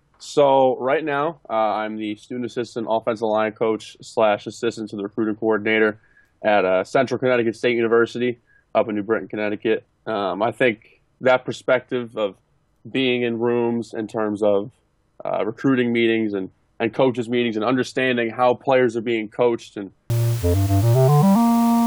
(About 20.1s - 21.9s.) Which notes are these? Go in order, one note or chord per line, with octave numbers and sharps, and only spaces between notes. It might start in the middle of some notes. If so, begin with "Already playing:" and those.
Already playing: A#2
F2
G2
G2
A#2
C3
D3
G3
A#3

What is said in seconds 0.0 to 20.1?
So right now, uh, I'm the student assistant offensive line coach slash assistant to the recruiting coordinator at uh, Central Connecticut State University up in New Britain, Connecticut. Um, I think that perspective of being in rooms in terms of uh, recruiting meetings and, and coaches meetings and understanding how players are being coached and,